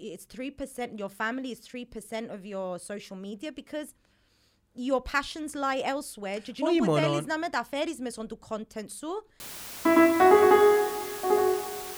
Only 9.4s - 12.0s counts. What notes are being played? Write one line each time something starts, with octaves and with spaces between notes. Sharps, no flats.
E4
E4
F#4
G#4
F#4
G#4
F#4
G#4
F#4